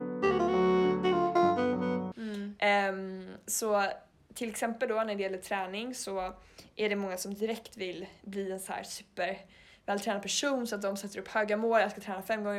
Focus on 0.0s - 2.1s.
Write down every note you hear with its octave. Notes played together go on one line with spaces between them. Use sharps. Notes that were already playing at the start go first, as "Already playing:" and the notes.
Already playing: D3 F#3 B3
D2 G4
F#4
F4
F#4
F#3
D3
F#4
D3 F4
F4
G2
B3
F#3
B3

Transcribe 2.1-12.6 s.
Mm. Ehm, så till exempel då när det gäller träning så är det många som direkt vill bli en så här super vältränad person så att de sätter upp höga mål, jag ska träna fem gånger i